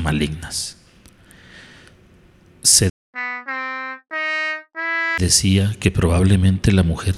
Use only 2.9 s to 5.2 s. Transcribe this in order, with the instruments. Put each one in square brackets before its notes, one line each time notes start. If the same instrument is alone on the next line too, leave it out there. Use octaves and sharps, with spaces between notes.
[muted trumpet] B3
C4
D#4
E4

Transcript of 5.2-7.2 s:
decía que probablemente la mujer